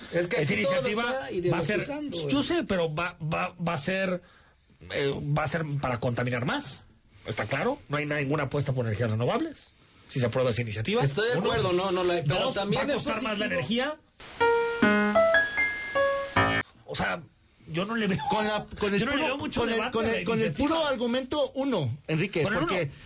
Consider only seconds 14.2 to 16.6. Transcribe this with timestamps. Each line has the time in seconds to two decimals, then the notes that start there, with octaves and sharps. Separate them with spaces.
14.41 A#4
14.82 G#3
15.15 E5
15.34 G#6
15.57 C7
15.95 C#5
16.36 A1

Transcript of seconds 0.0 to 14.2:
Es que esa iniciativa va a ser, yo sé, pero va, va, va a ser eh, va a ser para contaminar más. ¿Está claro? No hay ninguna apuesta por energías renovables. Si se aprueba esa iniciativa. Estoy de acuerdo, no, no la pero también va a costar más la energía.